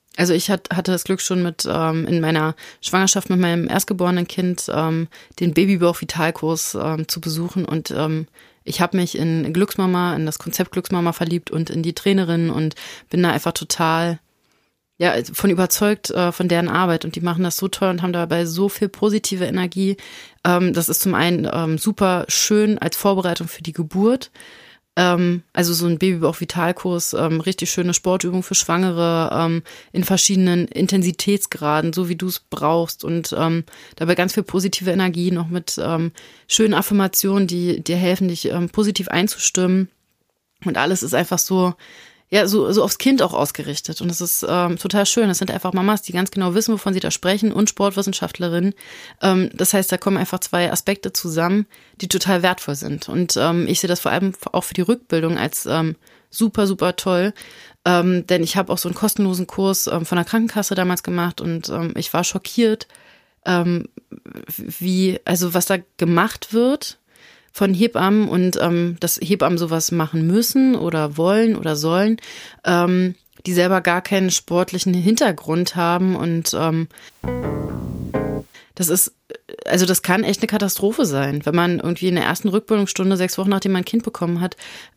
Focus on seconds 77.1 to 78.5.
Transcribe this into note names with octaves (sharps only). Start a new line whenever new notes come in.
B1 B3
B1 E2 G#2 D3
F1 B1
A#1 D3 G#3 C4